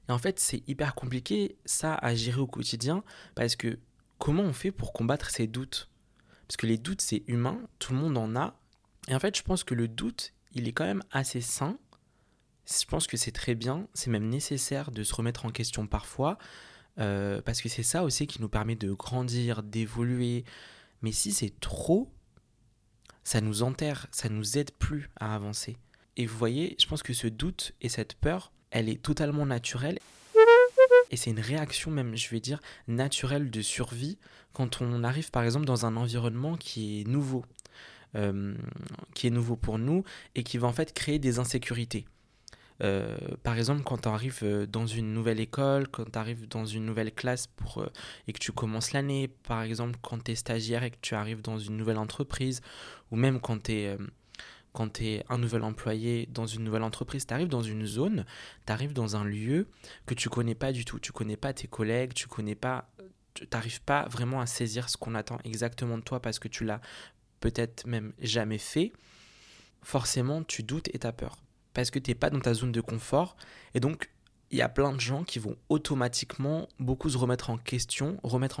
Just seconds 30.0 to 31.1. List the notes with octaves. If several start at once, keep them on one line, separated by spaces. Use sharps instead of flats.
A4
A#4
B4
C5
B4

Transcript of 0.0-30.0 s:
Et en fait, c'est hyper compliqué ça à gérer au quotidien parce que comment on fait pour combattre ces doutes? Parce que les doutes, c'est humain, tout le monde en a. Et en fait, je pense que le doute, il est quand même assez sain. Je pense que c'est très bien, c'est même nécessaire de se remettre en question parfois, euh, parce que c'est ça aussi qui nous permet de grandir, d'évoluer. Mais si c'est trop, ça nous enterre, ça nous aide plus à avancer. Et vous voyez, je pense que ce doute et cette peur, elle est totalement naturelle